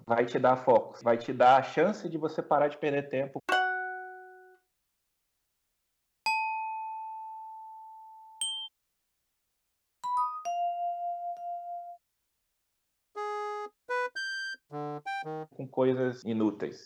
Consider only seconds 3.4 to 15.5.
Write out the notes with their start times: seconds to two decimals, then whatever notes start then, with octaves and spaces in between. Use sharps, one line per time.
3.49 F#4 F#5
6.26 A5
8.41 G7
10.04 B5
10.17 D#6
10.45 F5
11.37 F5
13.16 G#4
13.89 B4
14.16 G6
14.72 D3
15.06 G5
15.25 D#3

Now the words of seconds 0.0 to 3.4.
Vai te dar foco, vai te dar a chance de você parar de perder tempo